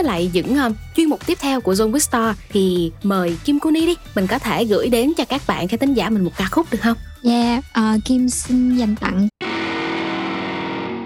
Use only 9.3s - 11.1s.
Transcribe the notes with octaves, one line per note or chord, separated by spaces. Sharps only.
A#3 E4 F#4